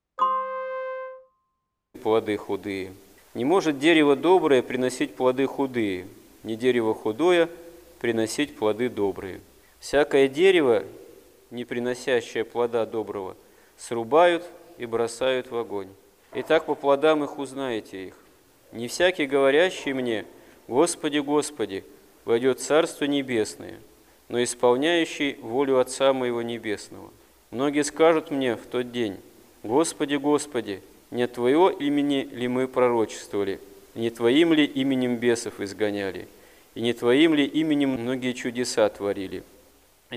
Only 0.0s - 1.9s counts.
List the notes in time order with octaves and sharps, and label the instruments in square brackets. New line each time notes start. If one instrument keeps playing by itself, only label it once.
[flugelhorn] C5 [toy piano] C6 D#6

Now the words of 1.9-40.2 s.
плоды худые. Не может дерево доброе приносить плоды худые, не дерево худое приносить плоды добрые. Всякое дерево, не приносящее плода доброго, срубают и бросают в огонь. И так по плодам их узнаете их. Не всякий, говорящий мне, Господи, Господи, войдет Царство Небесное, но исполняющий волю Отца Моего Небесного– Многие скажут мне в тот день, «Господи, Господи, не Твоего имени ли мы пророчествовали, не Твоим ли именем бесов изгоняли, и не Твоим ли именем многие чудеса творили?» И